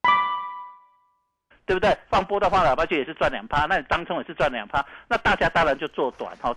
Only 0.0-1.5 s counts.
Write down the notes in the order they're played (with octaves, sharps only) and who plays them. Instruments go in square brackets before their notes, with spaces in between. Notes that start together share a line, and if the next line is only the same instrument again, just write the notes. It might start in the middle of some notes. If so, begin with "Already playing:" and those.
[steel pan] B5 D6